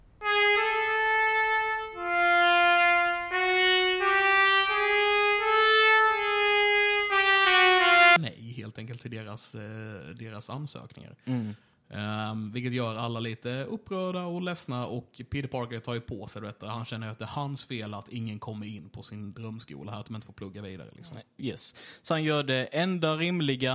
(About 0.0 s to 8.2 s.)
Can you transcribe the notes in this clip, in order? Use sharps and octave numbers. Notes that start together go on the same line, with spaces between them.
G#4
A4
F4
F#4
G4
G#4
A4
G#4
G4
F#4
F4